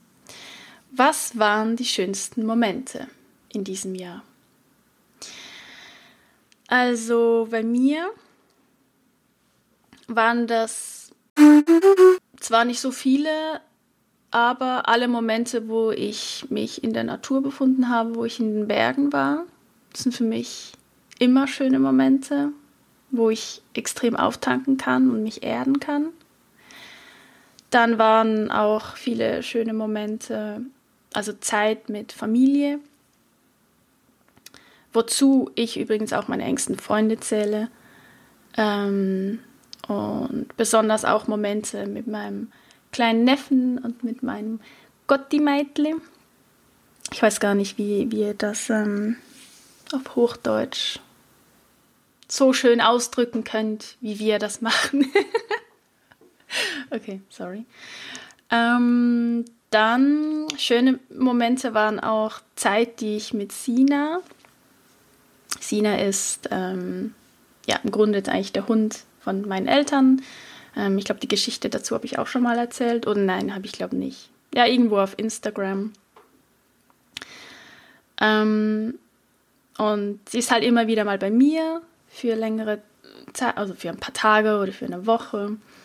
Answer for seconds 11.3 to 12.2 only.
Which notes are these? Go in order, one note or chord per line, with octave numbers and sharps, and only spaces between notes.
D4
E4
G4
F#4